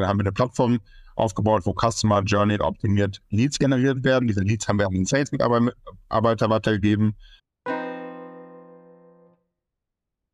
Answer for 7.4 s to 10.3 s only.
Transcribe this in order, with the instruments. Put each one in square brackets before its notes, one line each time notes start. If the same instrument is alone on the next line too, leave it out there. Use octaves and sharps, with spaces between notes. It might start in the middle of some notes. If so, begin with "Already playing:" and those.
[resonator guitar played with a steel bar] F3 C4 D#4 [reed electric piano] B4